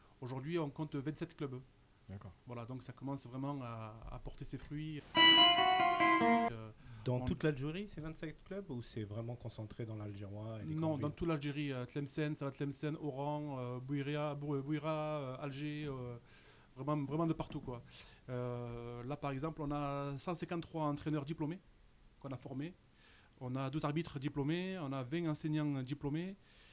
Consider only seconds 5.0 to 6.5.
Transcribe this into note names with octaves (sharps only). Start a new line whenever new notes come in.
E4 B5
F4
F#4
F4
E4 C6
A#3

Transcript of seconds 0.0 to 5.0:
Aujourd'hui, on compte 27 clubs. D'accord. Voilà, donc ça commence vraiment à, à porter ses fruits.